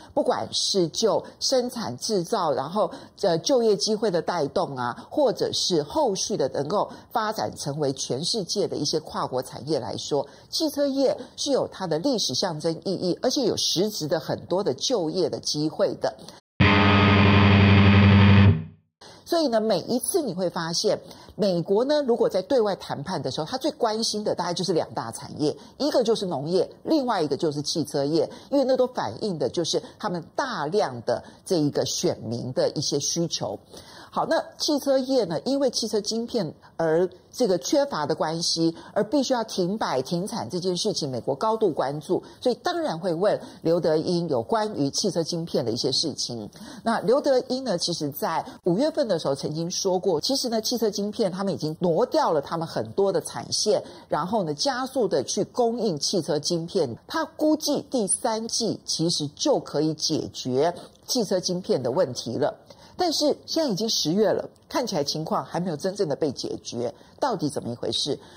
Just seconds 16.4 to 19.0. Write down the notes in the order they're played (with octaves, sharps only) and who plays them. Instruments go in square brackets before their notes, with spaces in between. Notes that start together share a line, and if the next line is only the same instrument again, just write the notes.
[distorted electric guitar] G2 G#3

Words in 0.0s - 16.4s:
不管是就生产制造，然后呃就业机会的带动啊，或者是后续的能够发展成为全世界的一些跨国产业来说，汽车业是有它的历史象征意义，而且有实质的很多的就业的机会的。